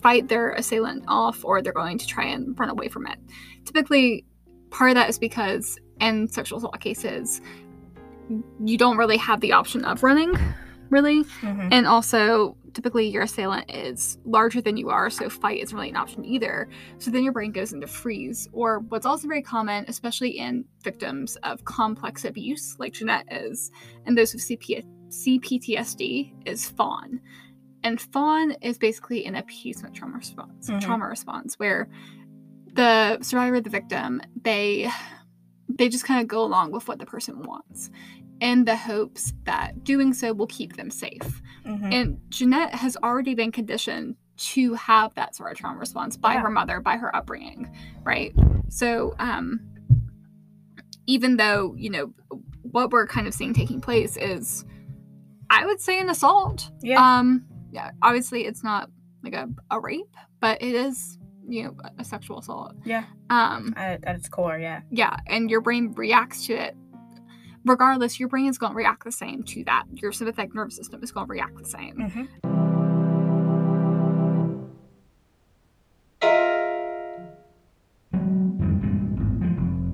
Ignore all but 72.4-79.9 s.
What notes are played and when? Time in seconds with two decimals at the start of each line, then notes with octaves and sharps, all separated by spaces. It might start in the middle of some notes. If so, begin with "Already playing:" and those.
72.44 C3 E3 G3
76.22 F4 G#4 A#4 D#5 E5
78.13 F#3 G#3 B3
78.59 F2 D#3 G3 G#3
78.81 C2 G2 A#2 G#3
79.17 G#1 E2
79.41 F3 G#3
79.57 F1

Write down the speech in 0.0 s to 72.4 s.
fight their assailant off or they're going to try and run away from it. Typically, part of that is because in sexual assault cases, you don't really have the option of running, really. Mhm. And also, typically your assailant is larger than you are, so fight isn't really an option either. So then your brain goes into freeze. Or what's also very common, especially in victims of complex abuse, like Jennette is, and those with CP- CPTSD, is fawn. And fawn is basically an appeasement trauma response, Mhm. trauma response, where the survivor, the victim, they they just kind of go along with what the person wants in the hopes that doing so will keep them safe. Mhm. And Jennette has already been conditioned to have that sort of trauma response by Yeah. her mother, by her upbringing, right? So, um, even though, you know, what we're kind of seeing taking place is, I would say, an assault. Yeah. Um, yeah, obviously, it's not like a, a rape, but it is, you know, a sexual assault. Yeah. Um, At, at its core, yeah. yeah, and your brain reacts to it. Regardless, your brain is going to react the same to that. Your sympathetic nervous system is going to react the same. hmm